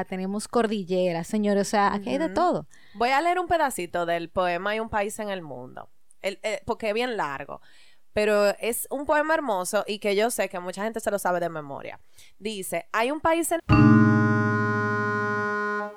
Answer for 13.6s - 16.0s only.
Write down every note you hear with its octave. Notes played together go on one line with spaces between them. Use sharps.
A2 C3 G#3 D4 D#4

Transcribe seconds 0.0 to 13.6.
tenemos cordilleras, señores, o sea, aquí hay de todo. Voy a leer un pedacito del poema Hay un país en el mundo, El- eh, porque es bien largo, pero es un poema hermoso y que yo sé que mucha gente se lo sabe de memoria. Dice, hay un país en